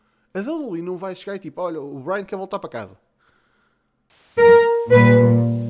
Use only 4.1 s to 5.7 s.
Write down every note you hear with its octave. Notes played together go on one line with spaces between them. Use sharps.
A#4
A#2 G3 B4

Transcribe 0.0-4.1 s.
A WWE não vai chegar e tipo, olha, o Brian quer voltar para casa.